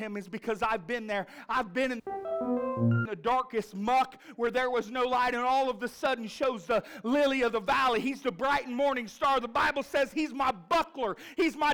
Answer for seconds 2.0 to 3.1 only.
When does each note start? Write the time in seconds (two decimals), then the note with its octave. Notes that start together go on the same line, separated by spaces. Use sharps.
2.07 G4
2.25 E5
2.41 B3
2.57 C5
2.77 A#2
2.91 F6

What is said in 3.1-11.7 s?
the darkest muck where there was no light, and all of a sudden shows the lily of the valley. He's the bright and morning star. The Bible says He's my buckler, He's my